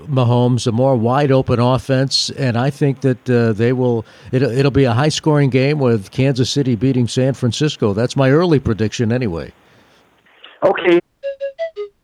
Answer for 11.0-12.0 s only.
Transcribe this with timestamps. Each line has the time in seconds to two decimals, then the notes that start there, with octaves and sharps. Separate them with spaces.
11.23 C#5
11.40 C#5
11.59 E5
11.76 G#4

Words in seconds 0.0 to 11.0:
Mahomes a more wide open offense, and I think that uh, they will it, it'll be a high scoring game with Kansas City beating San Francisco. That's my early prediction, anyway. Okay,